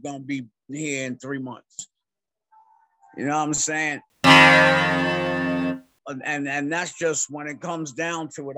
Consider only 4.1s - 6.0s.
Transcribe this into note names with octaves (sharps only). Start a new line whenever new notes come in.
F2 D#3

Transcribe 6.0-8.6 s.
And and that's just when it comes down to it.